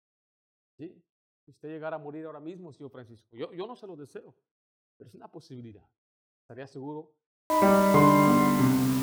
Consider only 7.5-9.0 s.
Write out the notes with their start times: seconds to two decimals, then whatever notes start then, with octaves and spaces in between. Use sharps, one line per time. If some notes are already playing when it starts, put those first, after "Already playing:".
Already playing: D#4 B5
7.62 G3
7.94 D3 C6
8.27 B3
8.59 C3